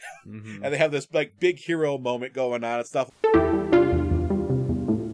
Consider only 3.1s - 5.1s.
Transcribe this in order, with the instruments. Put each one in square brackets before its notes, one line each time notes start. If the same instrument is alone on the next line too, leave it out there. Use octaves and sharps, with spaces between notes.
[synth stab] A4
E2 E4 G4
G3
C3 D4 F4
E2
E2
G3
C3
E2
A2